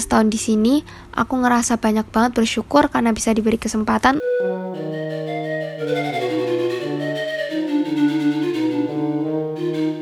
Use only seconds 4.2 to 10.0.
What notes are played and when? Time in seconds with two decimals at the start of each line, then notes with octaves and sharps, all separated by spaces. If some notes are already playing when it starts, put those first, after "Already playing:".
Already playing: B4
4.40 F#3
4.74 D#3 D5
4.91 D#5
5.09 D5
5.27 F5
5.43 D#5
5.60 D5
5.78 D3 A#4
5.87 B4
5.95 F5
6.04 F#5
6.12 B2 F5
6.21 F#4
6.29 D#4
6.38 F#4
6.47 F4
6.58 F4
6.70 F#4
6.81 D3 D5
6.99 D#5
7.15 D#5
7.27 D#5
7.38 D5
7.50 F3 D#4
7.67 D4
7.85 D3 D#4
7.96 D4
8.08 D#4
8.20 D4
8.31 D#4
8.42 F4
8.54 B2 D#4
8.71 D4
8.87 D3 D#4
9.23 D#3
9.56 D#3 F4
9.74 D#4